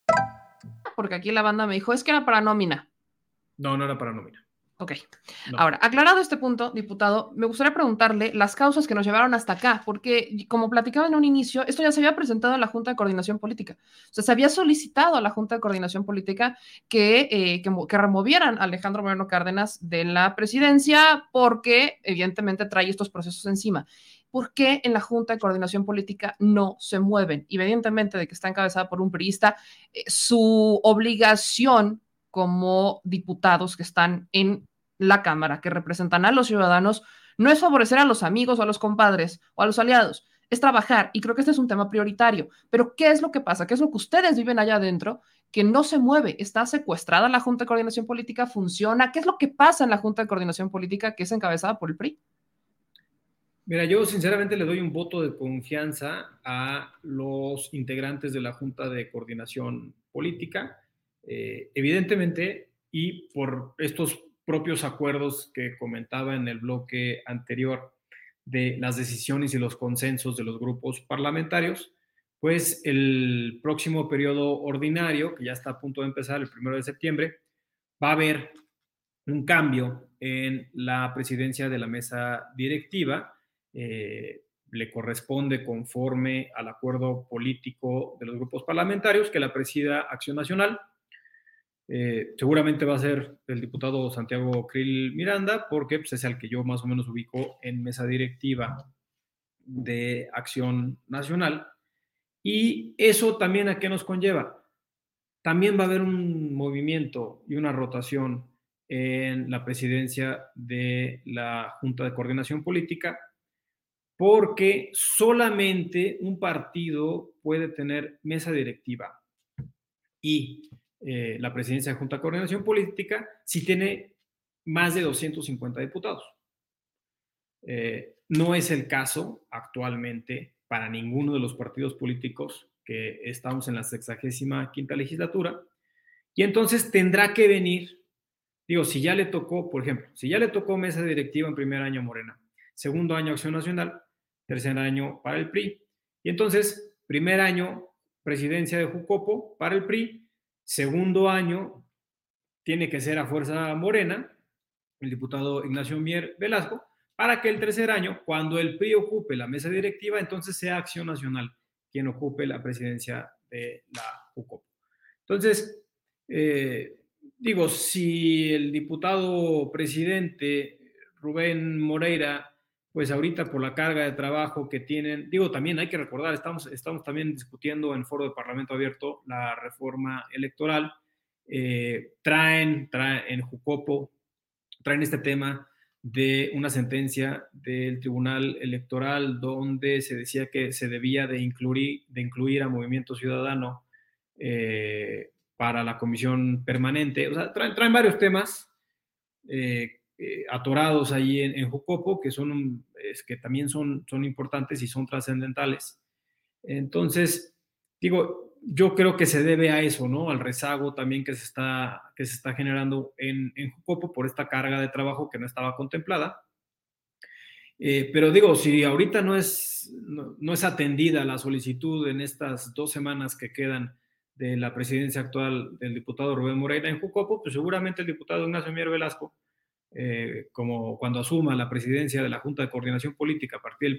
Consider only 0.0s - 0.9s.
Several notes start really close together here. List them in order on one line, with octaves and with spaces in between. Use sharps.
E5 B5 G5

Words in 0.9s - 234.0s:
Porque aquí la banda me dijo, es que era para nómina. No, no era para nómina. Ok. Ahora, aclarado este punto, diputado, me gustaría preguntarle las causas que nos llevaron hasta acá, porque como platicaba en un inicio, esto ya se había presentado en la Junta de Coordinación Política. O sea, se había solicitado a la Junta de Coordinación Política que, eh, que, removieran a Alejandro Moreno Cárdenas de la presidencia porque evidentemente trae estos procesos encima. ¿Por qué en la Junta de Coordinación Política no se mueven? Evidentemente de que está encabezada por un priista, eh, su obligación como diputados que están en la Cámara, que representan a los ciudadanos, no es favorecer a los amigos o a los compadres o a los aliados, es trabajar. Y creo que este es un tema prioritario. Pero ¿qué es lo que pasa? ¿Qué es lo que ustedes viven allá adentro? Que no se mueve. ¿Está secuestrada la Junta de Coordinación Política? ¿Funciona? ¿Qué es lo que pasa en la Junta de Coordinación Política que es encabezada por el PRI? Mira, yo sinceramente le doy un voto de confianza a los integrantes de la Junta de Coordinación Política. Eh, evidentemente, y por estos propios acuerdos que comentaba en el bloque anterior de las decisiones y los consensos de los grupos parlamentarios, pues el próximo periodo ordinario, que ya está a punto de empezar el primero de septiembre, va a haber un cambio en la presidencia de la mesa directiva. Eh, le corresponde conforme al acuerdo político de los grupos parlamentarios que la presida Acción Nacional eh, seguramente va a ser el diputado Santiago Krill Miranda, porque pues, es el que yo más o menos ubico en mesa directiva de Acción Nacional. Y eso también a qué nos conlleva. También va a haber un movimiento y una rotación en la presidencia de la Junta de Coordinación Política, porque solamente un partido puede tener mesa directiva. Y eh, la presidencia de Junta de Coordinación Política si tiene más de 250 diputados. Eh, no es el caso actualmente para ninguno de los partidos políticos que estamos en la 65 quinta legislatura. Y entonces tendrá que venir, digo, si ya le tocó, por ejemplo, si ya le tocó mesa directiva en primer año Morena, segundo año Acción Nacional, tercer año para el PRI, y entonces primer año presidencia de Jucopo para el PRI, Segundo año tiene que ser a fuerza morena, el diputado Ignacio Mier Velasco, para que el tercer año, cuando el PRI ocupe la mesa directiva, entonces sea Acción Nacional quien ocupe la presidencia de la UCOP. Entonces, eh, digo, si el diputado presidente Rubén Moreira pues ahorita por la carga de trabajo que tienen, digo, también hay que recordar, estamos, estamos también discutiendo en foro de Parlamento Abierto la reforma electoral, eh, traen, traen en Jucopo, traen este tema de una sentencia del Tribunal Electoral donde se decía que se debía de incluir, de incluir a Movimiento Ciudadano eh, para la comisión permanente. O sea, traen, traen varios temas eh, eh, atorados ahí en, en, que, son, es, que también son, son importantes y son trascendentales. Entonces, digo, yo creo que se debe a eso, ¿no? Al rezago también que se está, que se está generando en, en por esta carga de trabajo que no estaba contemplada. Eh, pero digo, si ahorita no es, no, no, es atendida la solicitud en estas dos semanas que quedan de la presidencia actual del diputado Rubén Moreira en Jucopo, pues seguramente el diputado Ignacio Mier Velasco eh, como cuando asuma la presidencia de la Junta de Coordinación Política a partir del